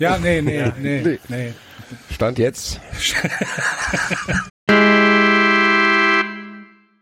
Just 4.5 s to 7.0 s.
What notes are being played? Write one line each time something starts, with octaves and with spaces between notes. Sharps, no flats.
G#3 E4 G4 C6